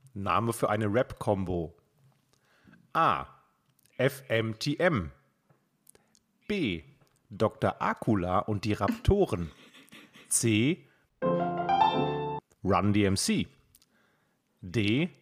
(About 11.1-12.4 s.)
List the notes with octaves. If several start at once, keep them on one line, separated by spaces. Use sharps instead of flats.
F2 D3 F3 A3 C4 C5
F5
F5
G5
A5
D2 D3 A3 C4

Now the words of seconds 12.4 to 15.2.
Run DMC. D.